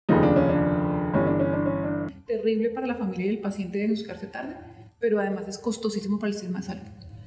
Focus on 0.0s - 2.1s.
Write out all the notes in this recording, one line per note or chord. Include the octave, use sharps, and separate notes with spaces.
F1 D#2 C#3 F3 D#4
D4
C#4
D4
G1 G2 E3 C#4
D4
C#4
D4
C#4
D4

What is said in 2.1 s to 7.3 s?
terrible para la familia y el paciente diagnosticarse tarde, pero además es costosísimo para el sistema de salud.